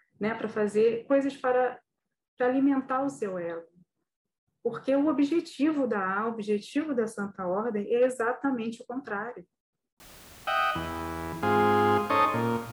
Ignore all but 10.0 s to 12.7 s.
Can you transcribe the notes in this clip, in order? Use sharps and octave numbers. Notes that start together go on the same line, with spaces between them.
D#5 E5 F#5 G5
E2
G#2 C4 F4 G#4
C#4 D#4 A4 C5 C#5 D#5
A#2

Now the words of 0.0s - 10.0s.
né, para fazer coisas para, para alimentar o seu ego. Porque o objetivo da o objetivo da Santa Ordem é exatamente o contrário.